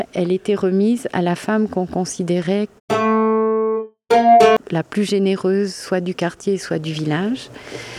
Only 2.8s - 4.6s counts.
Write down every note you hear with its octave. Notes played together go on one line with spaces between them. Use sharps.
A3 A4
A#3 A#4
A3 A4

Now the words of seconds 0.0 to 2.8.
elle était remise à la femme qu'on considérait